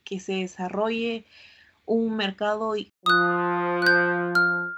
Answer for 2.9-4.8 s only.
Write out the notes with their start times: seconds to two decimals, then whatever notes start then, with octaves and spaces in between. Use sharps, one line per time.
3.06 F3 D#6 F#6
3.82 F#6 G6
4.35 F6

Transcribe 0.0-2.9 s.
que se desarrolle un mercado